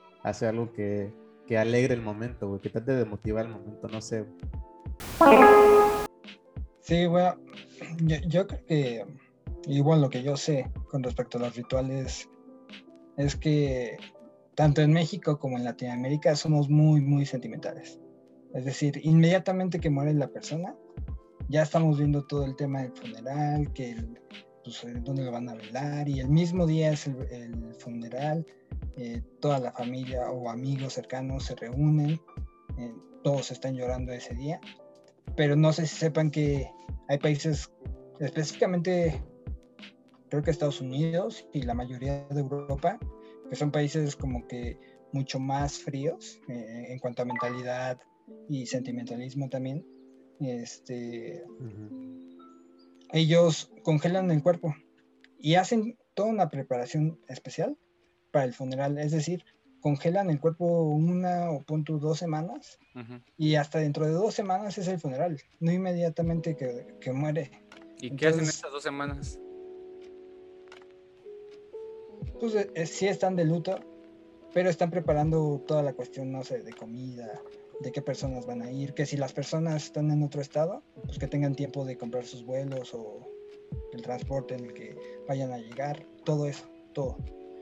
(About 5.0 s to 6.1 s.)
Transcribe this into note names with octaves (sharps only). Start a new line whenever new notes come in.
E4
C#4
A3
C4
G#4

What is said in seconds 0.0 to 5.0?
hacer algo que, que alegre el momento, güey, que trate de motivar el momento, no sé.